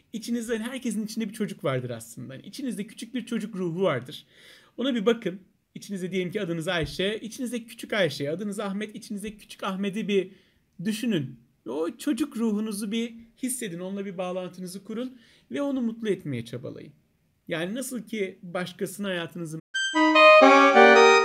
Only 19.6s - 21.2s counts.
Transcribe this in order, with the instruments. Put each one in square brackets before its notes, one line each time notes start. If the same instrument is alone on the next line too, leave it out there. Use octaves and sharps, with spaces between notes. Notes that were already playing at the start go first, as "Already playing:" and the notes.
[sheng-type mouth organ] G6
[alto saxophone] D#4 [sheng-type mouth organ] B5
[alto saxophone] D#5 [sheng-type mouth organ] C6
[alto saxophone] C#4 [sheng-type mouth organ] G4 C#5 D6
[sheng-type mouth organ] A#3 D5 F#5 [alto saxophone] G4
[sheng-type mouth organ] A#4 D#6